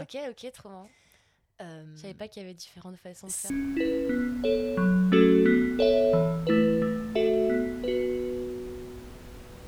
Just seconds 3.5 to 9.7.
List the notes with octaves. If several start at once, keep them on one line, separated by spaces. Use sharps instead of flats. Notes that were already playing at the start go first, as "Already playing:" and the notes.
Already playing: C#4
E4 B4
B3
A4 C#5
F#3
A3 C#4 F#4 A4
B3
A4 C#5 E5
E3
A3 E4 B4
A3
F#4 A4 E5
B3
F#4 B4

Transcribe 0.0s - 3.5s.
Ok, ok, trop bien. Euh... Je savais pas qu'il y avait différentes façons de faire.